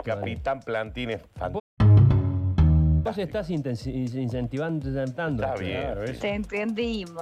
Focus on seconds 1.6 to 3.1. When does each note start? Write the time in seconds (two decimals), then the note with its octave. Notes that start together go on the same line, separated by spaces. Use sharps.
1.80 G#2
1.97 C3
2.10 F#2
2.58 D#2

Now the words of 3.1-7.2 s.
Vos estás incentivando. Está esto. bien. Claro, es- Te entendimos.